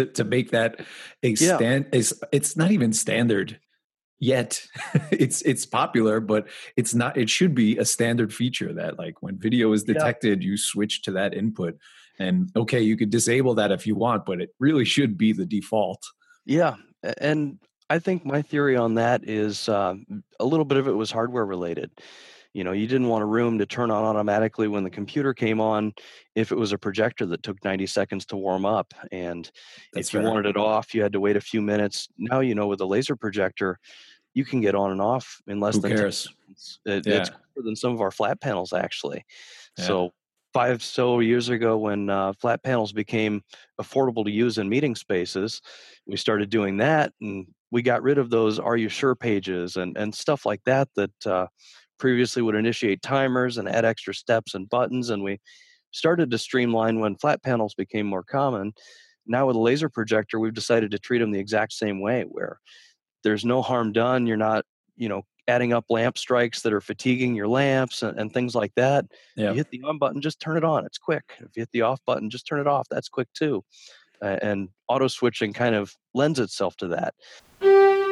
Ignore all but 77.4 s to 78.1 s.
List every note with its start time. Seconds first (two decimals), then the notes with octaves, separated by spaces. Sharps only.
77.64 G4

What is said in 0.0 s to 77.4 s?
to make that a yeah. stand. It's, it's not even standard yet it's it's popular but it's not it should be a standard feature that like when video is detected yeah. you switch to that input And okay, you could disable that if you want, but it really should be the default. Yeah, and I think my theory on that is uh, a little bit of it was hardware related. You know, you didn't want a room to turn on automatically when the computer came on if it was a projector that took 90 seconds to warm up. And That's if you wanted it off, you had to wait a few minutes. Now, you know, with a laser projector, you can get on and off in less Who than cares? It, yeah. It's quicker than some of our flat panels, actually. Yeah. So, five so years ago, when uh, flat panels became affordable to use in meeting spaces, we started doing that, and we got rid of those "Are you sure?" pages and and stuff like that that uh, previously would initiate timers and add extra steps and buttons, and we started to streamline when flat panels became more common. Now with a laser projector, we've decided to treat them the exact same way, where there's no harm done. You're not, you know, adding up lamp strikes that are fatiguing your lamps and, and things like that. Yeah. You hit the on button, just turn it on. It's quick. If you hit the off button, just turn it off. That's quick too. Uh, and auto switching kind of lends itself to that.